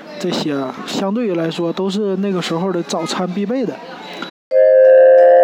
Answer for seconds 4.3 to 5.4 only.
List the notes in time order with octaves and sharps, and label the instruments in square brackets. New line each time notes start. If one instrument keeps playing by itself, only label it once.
[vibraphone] C5 D#5
D5 F5
D5 F5